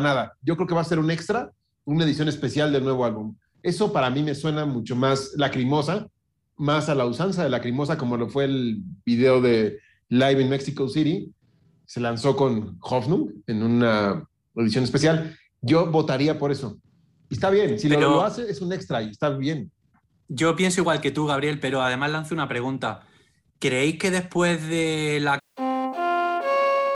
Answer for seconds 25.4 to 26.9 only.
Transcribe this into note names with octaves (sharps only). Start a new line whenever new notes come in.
C4
F4
C#5